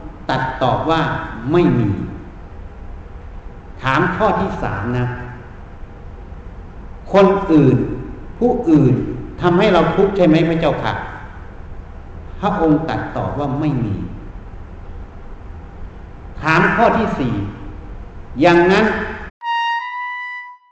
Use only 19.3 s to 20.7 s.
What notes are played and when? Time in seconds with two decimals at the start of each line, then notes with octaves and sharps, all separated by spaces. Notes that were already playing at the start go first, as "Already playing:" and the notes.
19.44 A#5
19.80 B5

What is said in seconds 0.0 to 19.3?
ตัดตอบว่าไม่มีถามข้อที่สามนะคนอื่นผู้อื่นทำให้เราทุกข์ใช่ไหมพระเจ้าค่ะพระองค์ตัดตอบว่าไม่มีถามข้อที่สี่อย่างนั้น